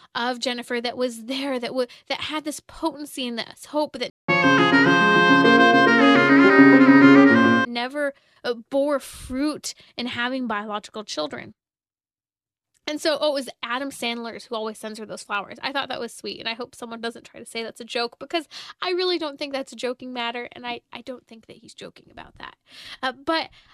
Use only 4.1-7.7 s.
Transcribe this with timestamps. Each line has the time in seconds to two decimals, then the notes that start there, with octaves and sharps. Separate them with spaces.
4.28 F3 C#5
4.43 C#3 C5
4.58 F3 G#4
4.72 C#3 A#4
4.86 F3 C5
5.00 G#3
5.15 F3
5.29 C#3
5.43 A#3 C5
5.58 F4 C5
5.73 C#3 C5
5.86 A#3 A#4
6.00 C#4 G#4
6.15 C#3 F4
6.29 C#4 D#4
6.39 F4
6.44 G3
6.49 D#4
6.58 C#3
6.72 C4
6.79 F4
6.87 C#3 D#4
7.01 C#3 F4
7.15 C#4 G4
7.25 A#4
7.30 A#2
7.35 C5
7.44 A#2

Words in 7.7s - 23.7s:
never uh, bore fruit in having biological children. And so, oh, it was Adam Sandler's who always sends her those flowers. I thought that was sweet. And I hope someone doesn't try to say that's a joke because I really don't think that's a joking matter. And I, I don't think that he's joking about that. Uh, but